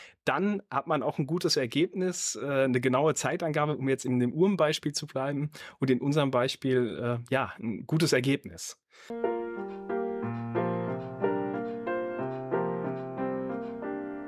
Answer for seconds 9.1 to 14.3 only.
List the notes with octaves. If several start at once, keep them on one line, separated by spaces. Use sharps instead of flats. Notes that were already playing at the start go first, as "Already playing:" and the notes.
Already playing: A#3
F4 A#4
G3
A#3 G4
A#2
F3 A#3 G4 A#4
C3
G3 D4 G4 A#4
A#3
F4 C5
C3
F3 A#3 G4 A#4
C3
G3 C4
A#3
D4 G4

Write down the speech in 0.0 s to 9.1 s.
dann hat man auch ein gutes Ergebnis, äh, eine genaue Zeitangabe, um jetzt in dem Uhrenbeispiel zu bleiben und in unserem Beispiel, äh, ja, ein gutes Ergebnis.